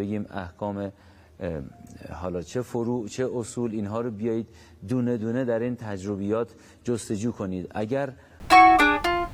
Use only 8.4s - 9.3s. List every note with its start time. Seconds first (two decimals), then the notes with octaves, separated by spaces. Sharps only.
8.50 E4 F#4 C#6
8.79 D4 G#4 D6
9.04 F4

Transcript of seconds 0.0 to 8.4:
بگیم احکام حالا چه فروع چه اصول اینها رو بیایید دونه دونه در این تجربیات جستجو کنید. اگر